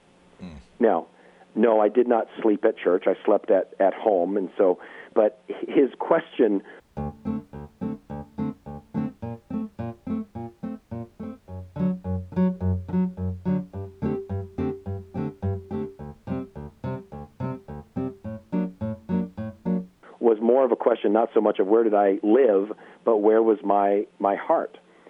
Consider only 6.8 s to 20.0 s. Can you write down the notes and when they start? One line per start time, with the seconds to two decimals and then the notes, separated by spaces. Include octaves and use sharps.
6.97 D2
7.25 D3 A3 C4
7.53 D2
7.81 D3 A3 C4
8.10 D2
8.38 D3 A3 C4
8.66 D2
8.94 D3 A3 C4
9.22 A#2
9.50 A3 C4
9.79 A#2
10.07 A3 C4
10.35 A#2
10.63 A3 C4
10.91 A#2
11.20 A3 C4
11.48 F#2
11.76 D3 F#3
12.04 F#2
12.32 D3
12.36 F#3
12.60 F#2
12.88 D3
12.93 F#3
13.17 F#2
13.45 D3 F#3
13.73 G2
14.02 D3 A3 C4 G4
14.29 G2
14.58 D3 A3 C4 G4
14.86 G2
15.14 D3 A3 C4 G4
15.42 G2
15.71 D3 A3 C4 G4
15.99 D2
16.27 C3 G3 C4
16.55 D2
16.84 C3 G3 C4
17.12 D2
17.40 C3 G3 C4
17.68 D2
17.96 C3 G3 C4
18.24 A2
18.52 F#3 A#3 D4
18.81 A2
19.09 F#3 A#3 D4
19.37 A2
19.65 F#3 A#3 D4